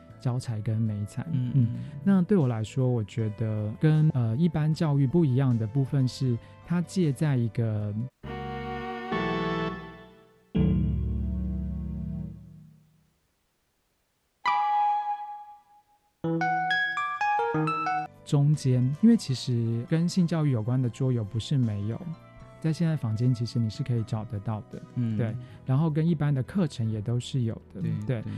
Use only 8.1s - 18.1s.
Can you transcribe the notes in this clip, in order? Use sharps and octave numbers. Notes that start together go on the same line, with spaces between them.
C#2 A#3 F#4
B1 E3 F#3 A3 G4 A4 C#6
C#2 F#2 A2 D#3 F#3 A3
G#5 B5 D6
E3
F#5
G#6
D6
G#5
A#4
D#3
E6
F#5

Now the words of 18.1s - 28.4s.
中间，因为其实跟性教育有关的桌游不是没有。在现在坊间，其实你是可以找得到的，嗯，对。然后跟一般的课程也都是有的，对。